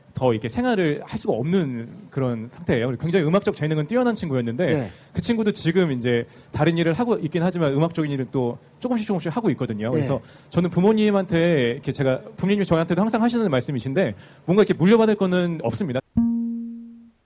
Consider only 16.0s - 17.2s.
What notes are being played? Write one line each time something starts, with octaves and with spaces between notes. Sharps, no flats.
A#3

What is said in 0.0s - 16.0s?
더 이렇게 생활을 할 수가 없는 그런 상태예요. 굉장히 음악적 재능은 뛰어난 친구였는데 네. 그 친구도 지금 이제 다른 일을 하고 있긴 하지만 음악적인 일은 또 조금씩 조금씩 하고 있거든요. 그래서 네. 저는 부모님한테 이렇게 제가 부모님이 저한테도 항상 하시는 말씀이신데 뭔가 이렇게 물려받을 거는 없습니다.